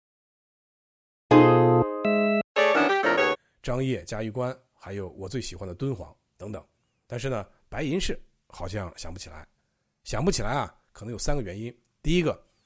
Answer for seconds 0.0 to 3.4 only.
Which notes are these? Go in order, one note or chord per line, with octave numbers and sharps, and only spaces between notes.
B2 D#4 F4 G#4 A4 C5
G#3 E5 E6
A3 G#4 A4 C#5 D5
D#3 E3 F#3 B3 C#4 D4
G4
F2 A2 F3 A3 D4 A#4
D#2 C#3 B3 C#5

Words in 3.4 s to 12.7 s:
张掖、嘉峪关，还有我最喜欢的敦煌等等。但是呢，白银市好像想不起来。想不起来啊，可能有三个原因。第一个，